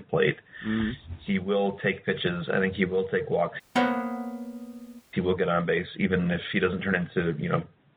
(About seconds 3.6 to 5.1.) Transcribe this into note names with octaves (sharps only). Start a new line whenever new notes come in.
A#3 B3 C5 C#5 F#5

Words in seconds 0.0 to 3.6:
the plate. Mhm. He will take pitches. I think he will take walks.